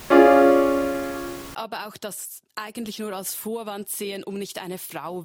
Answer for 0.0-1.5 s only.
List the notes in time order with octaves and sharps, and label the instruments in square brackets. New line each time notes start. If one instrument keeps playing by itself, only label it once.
[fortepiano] C#4 F4 G#4 D5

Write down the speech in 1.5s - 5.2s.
aber auch das eigentlich nur als Vorwand sehen, um nicht eine Frau